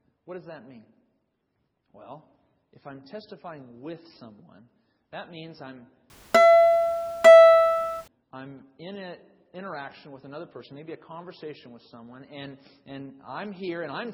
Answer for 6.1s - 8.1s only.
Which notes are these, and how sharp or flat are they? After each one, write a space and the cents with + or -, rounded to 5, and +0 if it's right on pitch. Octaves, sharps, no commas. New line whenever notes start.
E5 +35
E5 +0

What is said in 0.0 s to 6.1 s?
what does that mean? Well, if I'm testifying with someone, that means I'm